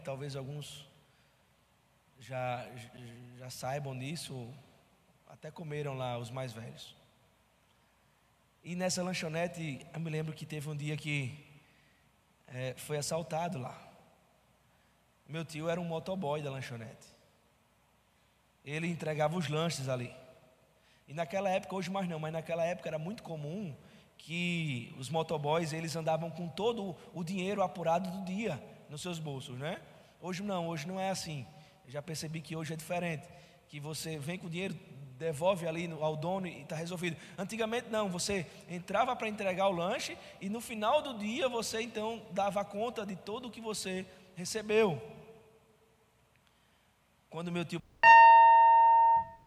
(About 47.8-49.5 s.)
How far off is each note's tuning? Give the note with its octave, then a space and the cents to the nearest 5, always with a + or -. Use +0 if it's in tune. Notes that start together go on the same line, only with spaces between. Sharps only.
E5 +0 A#5 -30